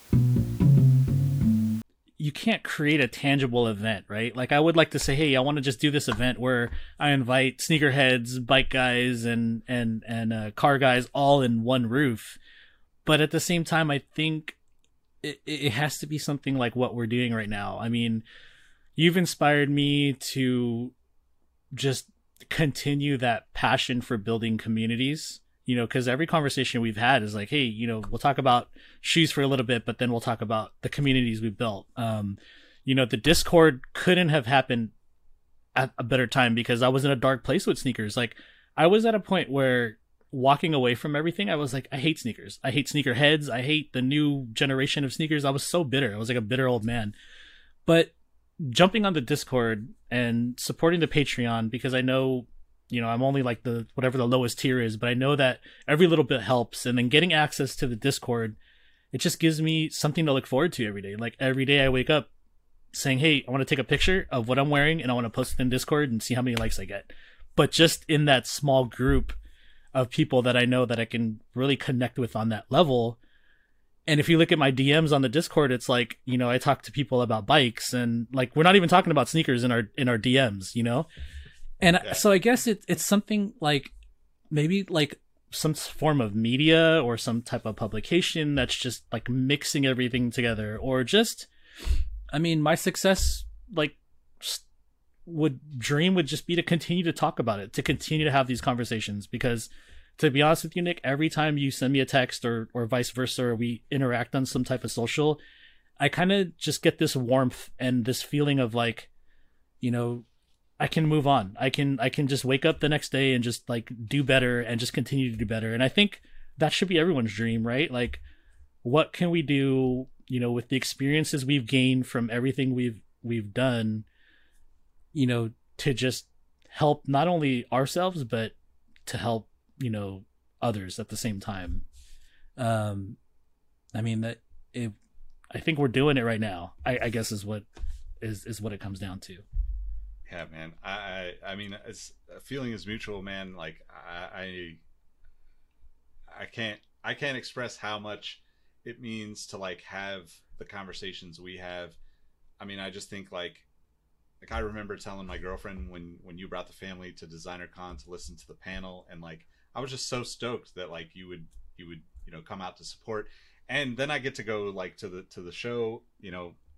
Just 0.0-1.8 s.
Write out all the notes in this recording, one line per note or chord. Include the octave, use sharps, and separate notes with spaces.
B2
A#1
C#3 E3
C3 B3
G1 C#3
G#2 A3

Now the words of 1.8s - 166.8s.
you can't create a tangible event, right? Like I would like to say, hey, I want to just do this event where I invite sneakerheads, bike guys, and and and uh, car guys all in one roof but at the same time, I think it, it has to be something like what we're doing right now. I mean, you've inspired me to just continue that passion for building communities you know because every conversation we've had is like hey you know we'll talk about shoes for a little bit but then we'll talk about the communities we built um you know the discord couldn't have happened at a better time because i was in a dark place with sneakers like i was at a point where walking away from everything, I was like, I hate sneakers. I hate sneaker heads. I hate the new generation of sneakers. I was so bitter. I was like a bitter old man. But jumping on the Discord and supporting the Patreon because I know, you know, I'm only like the whatever the lowest tier is, but I know that every little bit helps. And then getting access to the Discord, it just gives me something to look forward to every day. Like every day I wake up saying, Hey, I want to take a picture of what I'm wearing and I want to post it in Discord and see how many likes I get. But just in that small group, of people that I know that I can really connect with on that level. And if you look at my DMs on the Discord, it's like, you know, I talk to people about bikes and like we're not even talking about sneakers in our in our DMs, you know? And yeah. so I guess it, it's something like maybe like some form of media or some type of publication that's just like mixing everything together or just I mean, my success like would dream would just be to continue to talk about it, to continue to have these conversations. Because to be honest with you, Nick, every time you send me a text or or vice versa, or we interact on some type of social, I kind of just get this warmth and this feeling of like, you know, I can move on. I can I can just wake up the next day and just like do better and just continue to do better. And I think that should be everyone's dream, right? Like, what can we do, you know, with the experiences we've gained from everything we've we've done, you know, to just help not only ourselves but to help, you know, others at the same time. Um, I mean that it. I think we're doing it right now. I, I guess is what is is what it comes down to. Yeah, man. I I mean, it's a feeling is mutual, man. Like I I can't I can't express how much it means to like have the conversations we have. I mean, I just think like like I remember telling my girlfriend when when you brought the family to DesignerCon to listen to the panel and like I was just so stoked that like you would you would you know come out to support and then I get to go like to the to the show you know